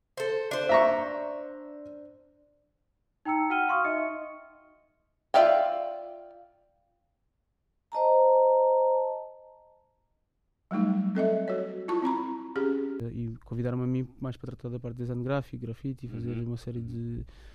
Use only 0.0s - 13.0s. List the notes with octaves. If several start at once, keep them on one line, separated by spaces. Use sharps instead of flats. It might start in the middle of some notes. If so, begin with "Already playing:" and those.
A4 C5
D4 C5
E5 A#5 C#6
D#4 G5 A#5 E6 C#7
F#4 F#5 G5 F6 D#7 G7
F5 C6 C#6 D#6 F6
D#4 D#5 E5 C#7
F4 D5 E5 F5 G5
C5 D#5 A5 A#5
F#3 G3 A3 D#4
C4 A4 D#5 E5
F#4 C#5
E4 F4 A5 C#6
C4 E4 A#5 B5
C#4 G4 G#4